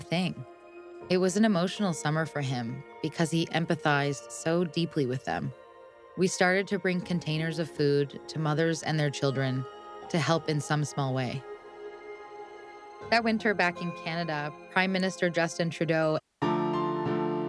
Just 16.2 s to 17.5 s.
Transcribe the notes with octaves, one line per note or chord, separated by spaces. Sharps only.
D3 F3 A3 A#5 D6
A5 C6
D3 F3 A3